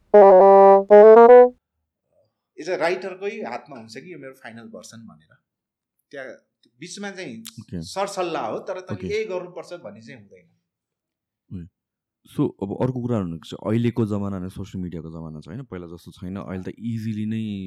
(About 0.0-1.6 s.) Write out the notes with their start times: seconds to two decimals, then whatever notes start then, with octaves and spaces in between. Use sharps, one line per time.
0.14 G#3
0.22 G3
0.31 F#3
0.40 G3
0.91 G#3
1.03 A3
1.16 A#3
1.29 B3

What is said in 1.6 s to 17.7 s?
एज अ राइटरकै हातमा हुन्छ कि यो मेरो फाइनल भर्सन भनेर? त्यहाँ त्यो बिचमा चाहिँ. सरसल्लाह हो तर तपाईँ. यही गर्नुपर्छ भन्ने चाहिँ हुँदैन सो अब अर्को कुरा भनेको चाहिँ अहिलेको जमाना नै सोसियल मिडियाको जमाना छ होइन पहिला जस्तो छैन अहिले त इजिली नै